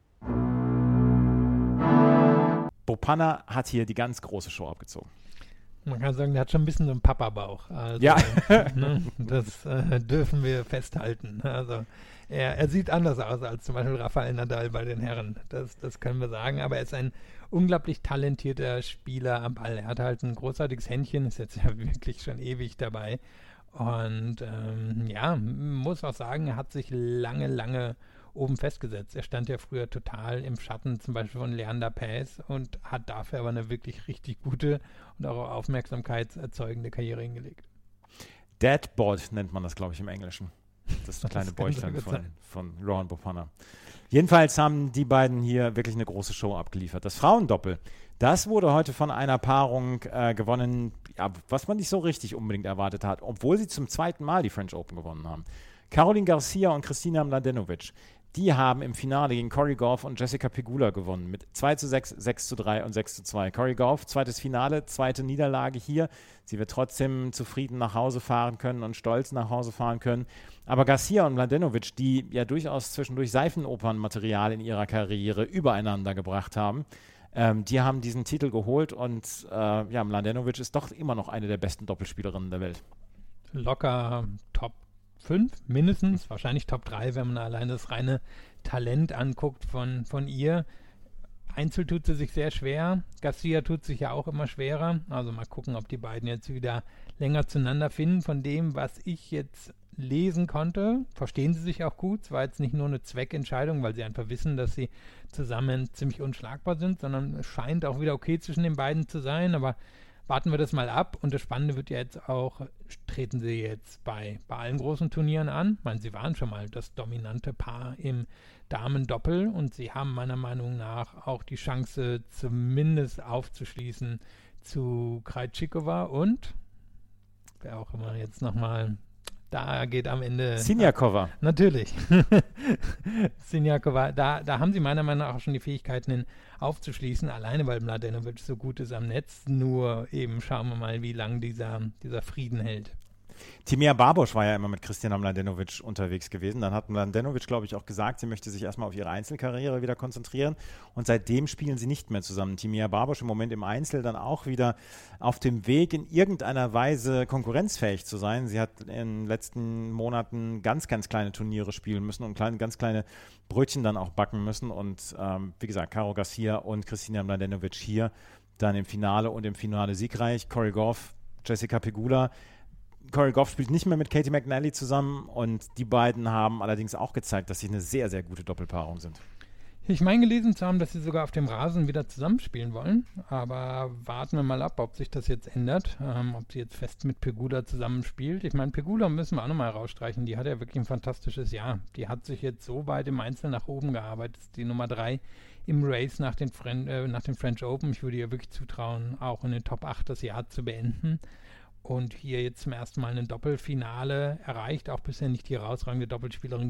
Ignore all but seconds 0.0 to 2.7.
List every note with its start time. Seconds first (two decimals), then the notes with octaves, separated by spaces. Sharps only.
0.22 B1
1.78 D3 E3 A3 B3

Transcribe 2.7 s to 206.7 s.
Bopana hat hier die ganz große Show abgezogen. Man kann sagen, der hat schon ein bisschen so einen Papa-Bauch. Also, Ja. ne, das äh, dürfen wir festhalten. Also er, er sieht anders aus als zum Beispiel Rafael Nadal bei den Herren. Das, das können wir sagen. Aber er ist ein unglaublich talentierter Spieler am Ball. Er hat halt ein großartiges Händchen, ist jetzt ja wirklich schon ewig dabei. Und ähm, ja, muss auch sagen, er hat sich lange, lange oben festgesetzt. Er stand ja früher total im Schatten, zum Beispiel von Leander Paes und hat dafür aber eine wirklich richtig gute und auch aufmerksamkeitserzeugende Karriere hingelegt. Deadboard nennt man das, glaube ich, im Englischen. Das Das kleine Bäuchlein von, sein. von Rowan Bopana. Jedenfalls haben die beiden hier wirklich eine große Show abgeliefert. Das Frauendoppel, das wurde heute von einer Paarung äh, gewonnen, ja, was man nicht so richtig unbedingt erwartet hat, obwohl sie zum zweiten Mal die French Open gewonnen haben. Caroline Garcia und Christina Mladenovic, die haben im Finale gegen Cory Goff und Jessica Pegula gewonnen mit 2 zu 6, 6 zu 3 und 6 zu 2. Cory Goff, zweites Finale, zweite Niederlage hier. Sie wird trotzdem zufrieden nach Hause fahren können und stolz nach Hause fahren können. Aber Garcia und Mladenovic, die ja durchaus zwischendurch Seifenopernmaterial in ihrer Karriere übereinander gebracht haben, ähm, die haben diesen Titel geholt und äh, ja, Mladenovic ist doch immer noch eine der besten Doppelspielerinnen der Welt. Locker Top 5 mindestens, wahrscheinlich Top 3, wenn man allein das reine Talent anguckt von, von ihr. Einzel tut sie sich sehr schwer. Garcia tut sich ja auch immer schwerer. Also mal gucken, ob die beiden jetzt wieder länger zueinander finden. Von dem, was ich jetzt lesen konnte, verstehen sie sich auch gut. Es war jetzt nicht nur eine Zweckentscheidung, weil sie einfach wissen, dass sie zusammen ziemlich unschlagbar sind, sondern es scheint auch wieder okay zwischen den beiden zu sein. Aber warten wir das mal ab. Und das Spannende wird ja jetzt auch, treten sie jetzt bei, bei allen großen Turnieren an. Ich meine, sie waren schon mal das dominante Paar im Damen-Doppel und sie haben meiner Meinung nach auch die Chance, zumindest aufzuschließen zu Krajcikova und wer auch immer jetzt nochmal, da geht am Ende Sinjakova. Natürlich. Sinjakova, da, da haben sie meiner Meinung nach auch schon die Fähigkeiten hin aufzuschließen, alleine weil Mladenovic so gut ist am Netz. Nur eben schauen wir mal, wie lange dieser, dieser Frieden hält. Timea Barbosch war ja immer mit Christina Mladenovic unterwegs gewesen. Dann hat Mladenovic, glaube ich, auch gesagt, sie möchte sich erstmal auf ihre Einzelkarriere wieder konzentrieren. Und seitdem spielen sie nicht mehr zusammen. Timea Barbosch im Moment im Einzel dann auch wieder auf dem Weg, in irgendeiner Weise konkurrenzfähig zu sein. Sie hat in den letzten Monaten ganz, ganz kleine Turniere spielen müssen und kleine, ganz kleine Brötchen dann auch backen müssen. Und ähm, wie gesagt, Caro Garcia und Christina Mladenovic hier dann im Finale und im Finale siegreich. Corey Goff, Jessica Pegula. Corey Goff spielt nicht mehr mit Katie McNally zusammen und die beiden haben allerdings auch gezeigt, dass sie eine sehr, sehr gute Doppelpaarung sind. Ich meine gelesen zu haben, dass sie sogar auf dem Rasen wieder zusammenspielen wollen, aber warten wir mal ab, ob sich das jetzt ändert, ähm, ob sie jetzt fest mit Pegula zusammenspielt. Ich meine, Pegula müssen wir auch nochmal rausstreichen, die hat ja wirklich ein fantastisches Jahr. Die hat sich jetzt so weit im Einzel nach oben gearbeitet, die Nummer drei im Race nach den, Fren äh, nach den French Open. Ich würde ihr wirklich zutrauen, auch in den Top 8 das Jahr zu beenden und hier jetzt zum ersten Mal ein Doppelfinale erreicht, auch bisher nicht die herausragende Doppelspielerin